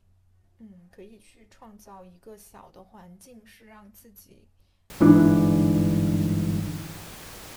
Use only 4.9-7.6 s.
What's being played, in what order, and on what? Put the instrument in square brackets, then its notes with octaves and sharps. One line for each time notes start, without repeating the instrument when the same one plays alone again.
[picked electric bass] G1 G#2 E3 D4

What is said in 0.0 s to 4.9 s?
嗯，可以去创造一个小的环境，是让自己